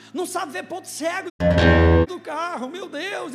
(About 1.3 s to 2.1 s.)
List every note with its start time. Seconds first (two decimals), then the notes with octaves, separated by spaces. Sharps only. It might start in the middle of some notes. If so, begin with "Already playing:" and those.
1.40 F2
1.51 F2
1.58 E2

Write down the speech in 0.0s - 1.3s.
não sabe ver ponto cego